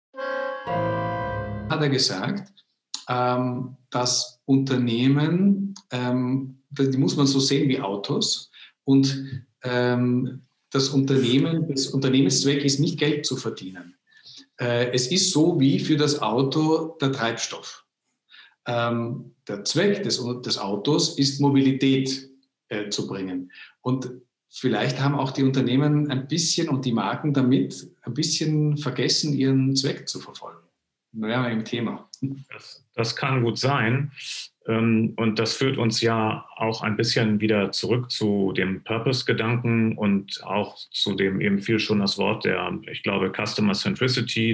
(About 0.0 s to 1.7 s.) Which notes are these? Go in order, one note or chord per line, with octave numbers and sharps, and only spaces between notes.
C#4 C5
A1 B2 E3 F3 A#3 C#4 C5 B5
C#2 G#2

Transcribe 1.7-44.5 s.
hat er gesagt, ähm, dass Unternehmen, die muss man so sehen wie Autos und das Unternehmen, das Unternehmenszweck ist nicht Geld zu verdienen. Äh, es ist so wie für das Auto der Treibstoff. Ähm, der Zweck des, des Autos ist Mobilität äh, zu bringen. Und vielleicht haben auch die Unternehmen ein bisschen und die Marken damit ein bisschen vergessen, ihren Zweck zu verfolgen. Naja, im Thema. Das, das kann gut sein. Ähm, und das führt uns ja auch ein bisschen wieder zurück zu dem Purpose-Gedanken und auch zu dem eben viel schon das Wort der, ich glaube, Customer Centricity,